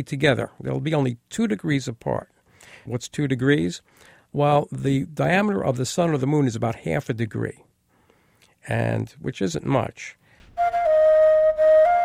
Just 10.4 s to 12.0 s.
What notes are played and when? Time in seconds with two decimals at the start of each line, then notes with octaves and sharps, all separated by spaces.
10.58 F5
10.72 F5
10.86 D#5
11.57 D#5
11.85 F5